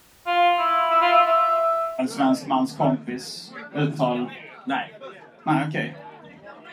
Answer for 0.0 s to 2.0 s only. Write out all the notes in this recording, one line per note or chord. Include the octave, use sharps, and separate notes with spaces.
F4
E4
E4
F4
E5
E5